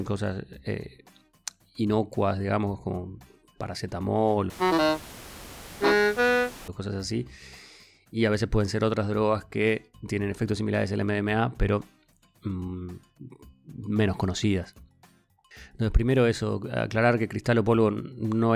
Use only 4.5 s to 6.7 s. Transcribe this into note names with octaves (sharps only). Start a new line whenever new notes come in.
F#3
E3
D#3
C#3 E3 G#3
B3